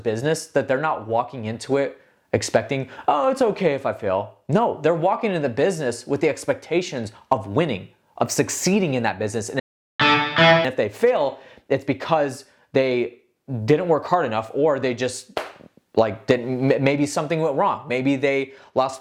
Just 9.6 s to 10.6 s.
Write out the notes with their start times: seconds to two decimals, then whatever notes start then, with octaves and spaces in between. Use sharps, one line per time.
10.01 D3
10.38 E3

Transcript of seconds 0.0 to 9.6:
business that they're not walking into it expecting, oh, it's okay if I fail. No, they're walking into the business with the expectations of winning, of succeeding in that business. And